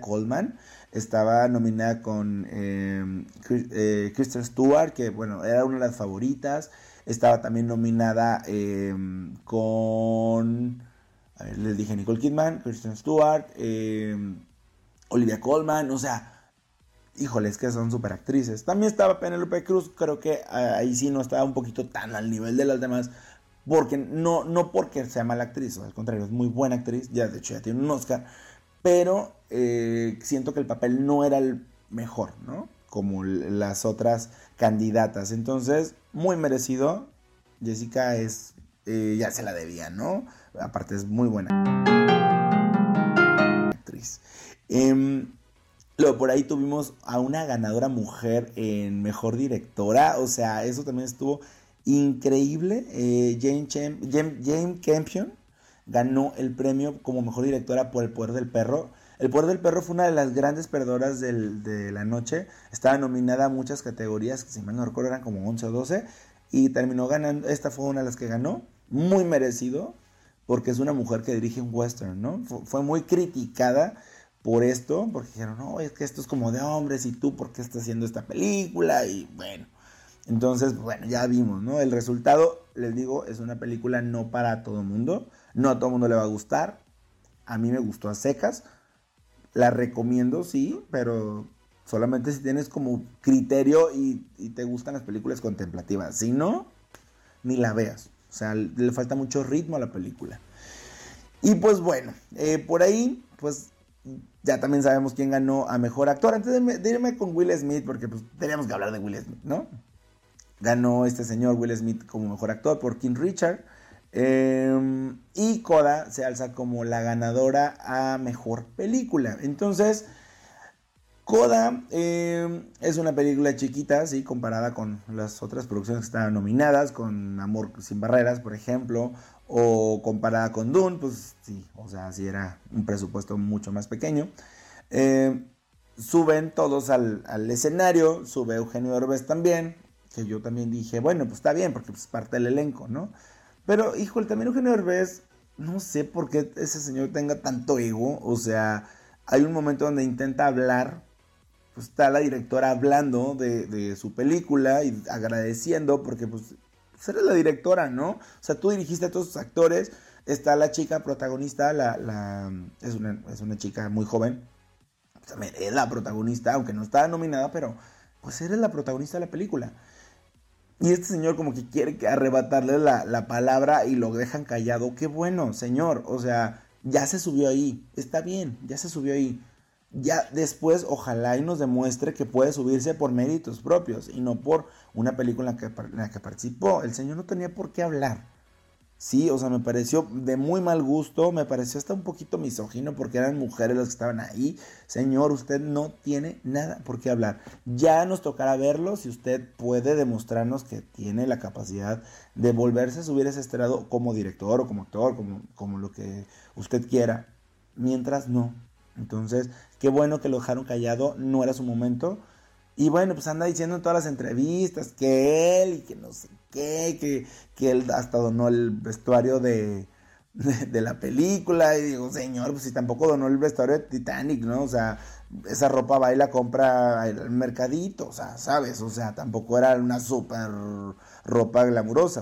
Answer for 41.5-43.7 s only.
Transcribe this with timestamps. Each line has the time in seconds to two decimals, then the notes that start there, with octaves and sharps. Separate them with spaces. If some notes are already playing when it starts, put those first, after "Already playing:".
Already playing: G2 G3 G4 G5
41.65 C3
41.86 A#2 G#4 G#5
42.08 F3 G4 G5
42.30 F3
42.51 G#3
42.74 G3
42.95 D#3
43.16 G#2 F4 F5
43.38 G#2 D#4 D#5